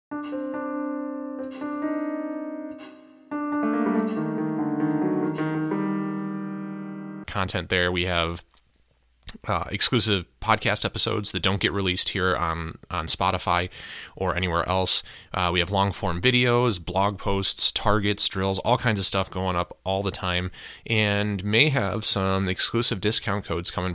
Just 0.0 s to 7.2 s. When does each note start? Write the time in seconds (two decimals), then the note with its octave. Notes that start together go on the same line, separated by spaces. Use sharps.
0.11 D4
0.32 C4
0.54 D4
1.39 C4
1.61 D4
1.82 D#4
3.31 D4
3.52 D4
3.63 A3
3.73 A#3
3.86 G3
3.95 A3
4.16 D#3
4.38 D#3
4.59 D3
4.80 D#3
5.01 F#3
5.23 D#3
5.38 D#3
5.55 D#3
5.71 G3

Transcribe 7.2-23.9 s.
content there. We have uh, exclusive podcast episodes that don't get released here on, on Spotify or anywhere else. Uh, we have long form videos, blog posts, targets, drills, all kinds of stuff going up all the time, and may have some exclusive discount codes coming